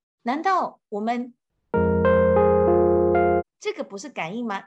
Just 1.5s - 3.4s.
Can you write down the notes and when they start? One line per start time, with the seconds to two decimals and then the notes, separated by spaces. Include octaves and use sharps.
1.74 F2 F3 G#3 A#4
2.05 C5
2.36 G#4
2.68 F4
3.15 F5